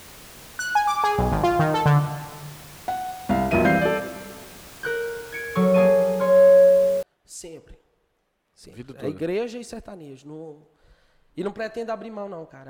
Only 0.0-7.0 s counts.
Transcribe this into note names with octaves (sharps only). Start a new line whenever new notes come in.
F#6
G#5
D6
G#4
B1
G#1
F4
D#3
A4
D3
F#5
C2 F5
B1 F2 F3 A#3 E5 D#7
E3 G3 C4 F5 G6 C7
A4 D5
A#4 F#6 G6
G#6 C#7 D7
F#3 A4 C#6 F6
A#3 G#4 F5 A5 C#6 D#7
C#5 C6 F6